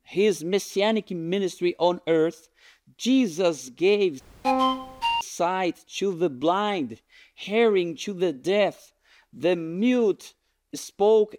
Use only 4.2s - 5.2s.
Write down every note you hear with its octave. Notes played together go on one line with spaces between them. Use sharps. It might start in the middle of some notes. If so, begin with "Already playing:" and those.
C4 G#5
C6
A#5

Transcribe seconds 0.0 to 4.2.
his messianic ministry on earth, Jesus gave